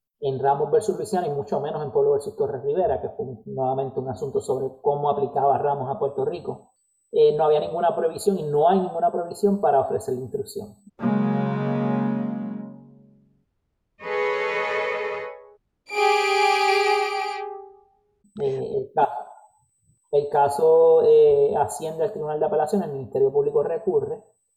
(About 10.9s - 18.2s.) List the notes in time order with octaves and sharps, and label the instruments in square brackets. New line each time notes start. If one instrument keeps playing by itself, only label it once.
[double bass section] C#3 F#3 G#3 A#3
[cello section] G#4 A4 B4 C#5 D#5
[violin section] G4 G#4 D7